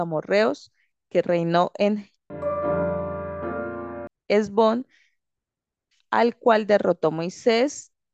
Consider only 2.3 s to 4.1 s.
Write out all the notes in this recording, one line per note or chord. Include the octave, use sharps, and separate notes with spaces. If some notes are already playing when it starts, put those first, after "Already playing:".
Already playing: F2 D3 G3 D4 F4 C5
D5
F2 D3 G3 D4 F4
A#2 A3 C4 F4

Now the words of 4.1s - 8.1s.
Esbón, al cual derrotó Moisés